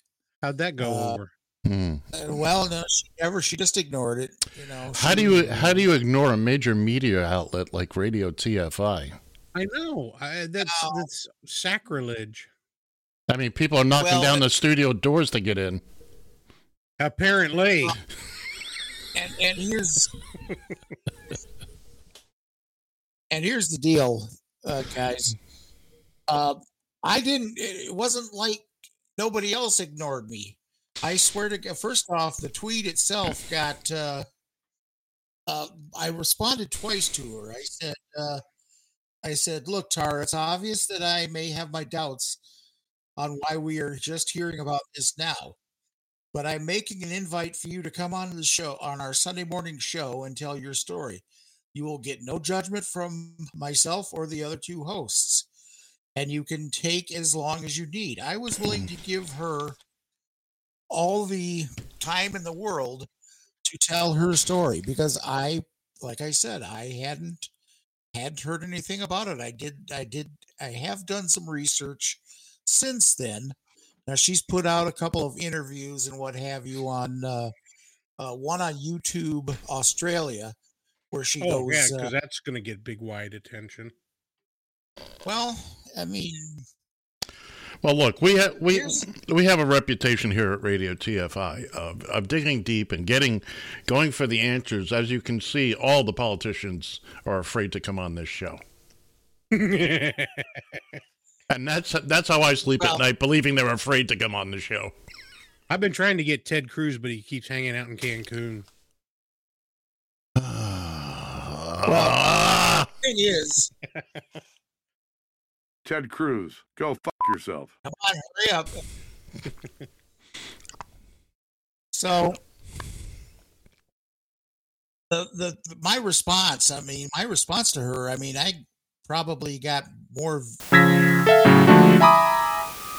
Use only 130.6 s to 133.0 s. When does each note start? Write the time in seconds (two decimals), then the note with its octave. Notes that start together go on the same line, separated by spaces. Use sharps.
130.72 C#3 F3 E6 G#6 A#6 B6
131.27 A4 E5 F5
131.45 A2 C#3 F#3
131.67 D3 F3 G#3 A3 D4 F#4
132.00 E5 G#5 A#5 B5 D6 D#6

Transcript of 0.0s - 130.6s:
How'd that go Uh, over? Hmm. Uh, well, no, she never. She just ignored it. You know. How do you how do you ignore a major media outlet like Radio TFI? I know. I, that's Now- that's sacrilege. I mean, people are knocking Well, down the studio doors to get in. Apparently, And and here's and here's the deal, uh, guys. Uh, I didn't. It wasn't like nobody else ignored me. I swear to God. First off, the tweet itself got. Uh, uh, I responded twice to her. I said, uh, "I said, look, Tara, it's obvious that I may have my doubts on why we are just hearing about this now." but I'm making an invite for you to come on the show on our Sunday morning show and tell your story. You will get no judgment from myself or the other two hosts, and you can take as long as you need. I was willing to give her all the time in the world to tell her story because I, like I said, I hadn't hadn't heard anything about it. I did, I did, I have done some research since then. Now she's put out a couple of interviews and what have you on uh, uh, one on YouTube Australia, where she oh yeah, because uh, that's going to get big wide attention. well, I mean, Well, look, we ha- we we have a reputation here at Radio TFI of, of digging deep and getting going for the answers. As you can see, all the politicians are afraid to come on this show, and that's that's how I sleep Well- at night, believing they're afraid to come on the show. I've been trying to get Ted Cruz, but he keeps hanging out in Cancun. Ah, thing is, Ted Cruz, go fuck yourself. come on, hurry up. so the, the the my response, I mean, my response to her, I mean, I probably got more